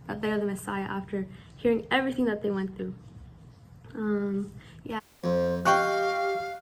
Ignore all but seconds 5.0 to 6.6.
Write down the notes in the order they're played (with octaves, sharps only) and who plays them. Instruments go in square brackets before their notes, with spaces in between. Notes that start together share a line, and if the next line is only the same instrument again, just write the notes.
[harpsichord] F2 [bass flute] C5
[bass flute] G4 [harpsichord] D#5 [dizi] F5 [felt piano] G5 C#6 F#6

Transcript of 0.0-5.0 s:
that they're the Messiah after hearing everything that they went through? Um, yeah,